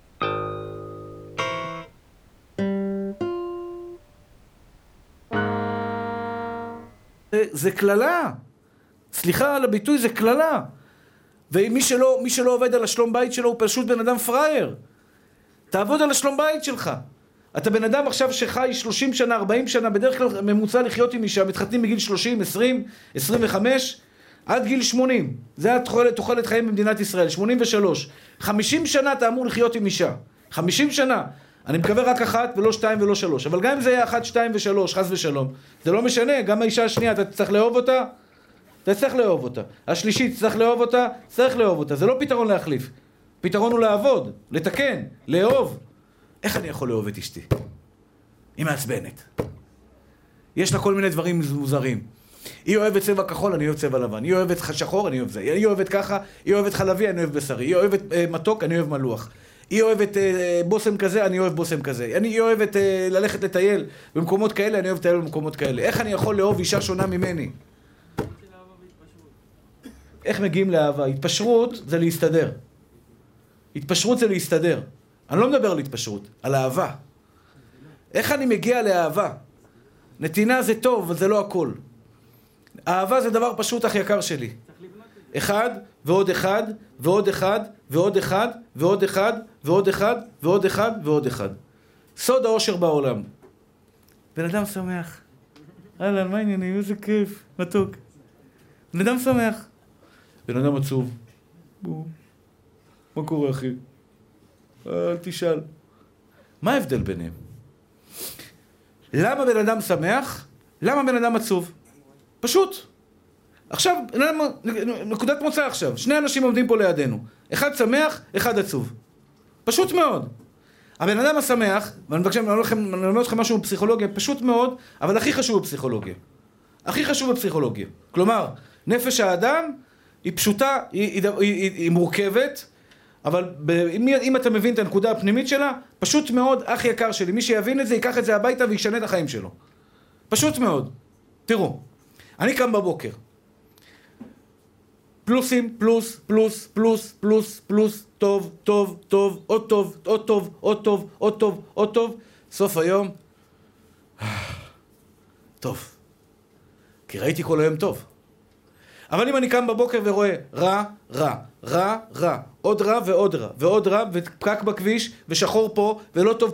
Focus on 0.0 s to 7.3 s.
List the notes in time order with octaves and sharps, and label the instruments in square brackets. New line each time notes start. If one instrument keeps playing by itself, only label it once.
[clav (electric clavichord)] G#1 G5 A5 [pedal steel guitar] D#6
[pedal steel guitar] E3 C#6 [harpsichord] E4 A#4 C5
[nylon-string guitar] G3
F4
[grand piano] G#2 F#6 [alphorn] A#3